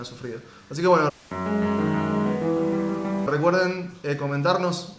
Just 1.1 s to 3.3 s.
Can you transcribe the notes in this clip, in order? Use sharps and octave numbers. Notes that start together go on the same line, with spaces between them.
F#2
G#3
F#2
D#3
F#2
G#3
B3
E3
G3
G3
G3
G3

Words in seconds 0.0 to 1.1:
ha sufrido. Así que bueno,